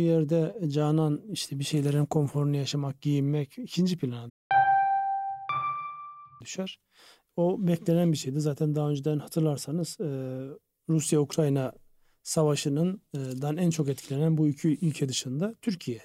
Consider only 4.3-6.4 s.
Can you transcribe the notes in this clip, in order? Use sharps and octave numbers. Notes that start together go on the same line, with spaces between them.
G5
D6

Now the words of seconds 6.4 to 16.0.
düşer. O beklenen bir şeydi. Zaten daha önceden hatırlarsanız e, Rusya-Ukrayna savaşının en çok etkilenen bu iki ülke dışında Türkiye.